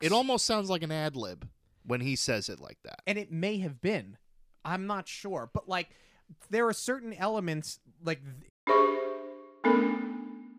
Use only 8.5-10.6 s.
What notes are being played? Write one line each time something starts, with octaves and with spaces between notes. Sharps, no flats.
D4 G4 G#4 C5 E5 C#6
A3 B3 C#4 D4 A4 A#4